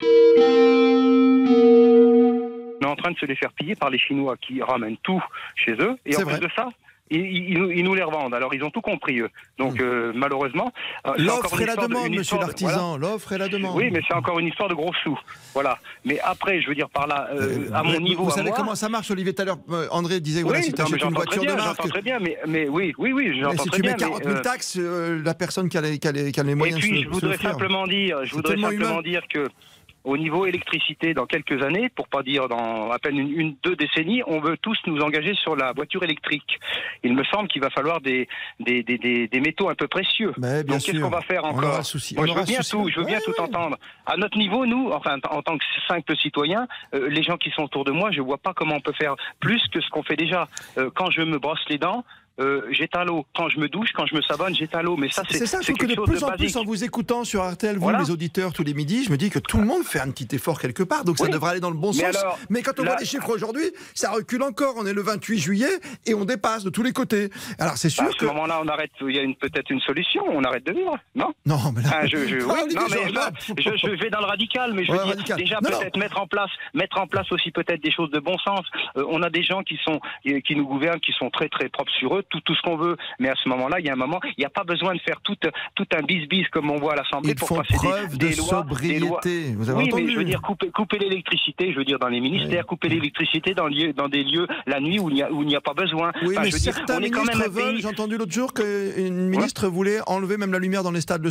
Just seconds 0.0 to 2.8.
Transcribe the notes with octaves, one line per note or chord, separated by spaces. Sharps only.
E4 A#4
C4 G5
B3 A#4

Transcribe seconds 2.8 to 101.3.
est en train de se les faire piller par les Chinois qui ramènent tout chez eux. Et en plus de ça, ils, ils- ils nous, les revendent. Alors ils ont tout compris eux. Donc euh, malheureusement, euh, L'offre et la de- demande, monsieur de- l'artisan. L'offre et la demande. voilà. Oui, mais c'est encore une histoire de gros sous. Voilà. Mais après, je veux dire par là, euh, Euh, à mon niveau, Vous à savez moi, comment ça marche, Olivier Tout à l'heure, André disait voilà, oui, si tu achètes une voiture de bien, marque. j'entends très bien, mais, mais oui, oui, oui, j'entends si très tu mets bien. 40 mais, 000 euh, taxes, la personne qui a les, qui a les- qui a les Et moyens puis, de se- je voudrais simplement dire, je voudrais simplement dire que au niveau électricité, dans quelques années, pour pas dire dans à peine une, une, deux décennies, on veut tous nous engager sur la voiture électrique. Il me semble qu'il va falloir des, des, des, des, des métaux un peu précieux. Mais bien Donc qu'est-ce qu'on va faire On encore aura souci. Moi, on je veux bien souci. tout, je veux bien Ouais, tout entendre. À notre niveau, nous, enfin, en tant que simple citoyen, euh, les gens qui sont autour de moi, je vois pas comment on peut faire plus que ce qu'on fait déjà. Euh, quand je me brosse les dents, euh, j'éteins l'eau. Quand je me douche, quand je me savonne, j'éteins l'eau. Mais ça, c'est C'est ça, je c'est trouve que de plus en basique. plus, en vous écoutant sur RTL, vous, Voilà. les auditeurs, tous les midis, je me dis que tout le monde fait un petit effort quelque part, donc ça devrait aller dans le bon Mais sens. alors, Mais quand on là- voit les chiffres aujourd'hui, ça recule encore. On est le 28 juillet et on dépasse de tous les côtés. Alors c'est sûr Bah, à ce que. moment-là, on arrête. Il y a peut-être une solution. On arrête de vivre, non? Non, mais là. Ah, je, je, oui, Ah, Olivier, non, mais je- là, je, je vais dans le radical, mais je veux dire, déjà peut-être mettre en place, mettre en place aussi peut-être des choses de bon sens. Euh, on a des gens qui sont, qui nous gouvernent, qui sont très très propres sur eux, tout, tout ce qu'on veut. Mais à ce moment-là, il y a un moment, il n'y a pas besoin de faire tout, tout un bis-bis comme on voit à l'Assemblée pour font passer des- preuve des, de lois. des lois. sobriété. Vous avez Oui, entendu mais je veux dire couper, couper l'électricité, je veux dire dans les ministères, couper l'électricité dans, lieu- dans des lieux la nuit où il n'y a, a pas besoin. Oui, Enfin, mais je dire, ministres veulent. J'ai entendu l'autre jour qu'une ministre voulait enlever même la lumière dans les stades le